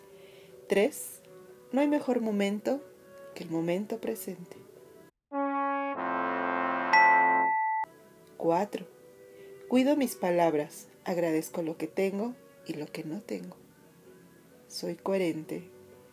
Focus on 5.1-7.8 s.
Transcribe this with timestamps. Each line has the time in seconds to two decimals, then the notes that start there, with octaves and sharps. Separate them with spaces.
5.31 C#4
5.94 F2 A2 C4
6.93 A5 B6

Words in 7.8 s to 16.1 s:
4. Cuido mis palabras. Agradezco lo que tengo y lo que no tengo. Soy coherente.